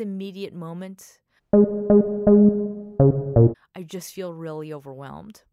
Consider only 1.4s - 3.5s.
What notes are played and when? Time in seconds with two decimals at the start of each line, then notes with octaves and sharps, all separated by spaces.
1.53 G#3
1.90 G#3
2.27 G#3
2.99 C#3
3.36 A#2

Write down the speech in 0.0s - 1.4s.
immediate moment,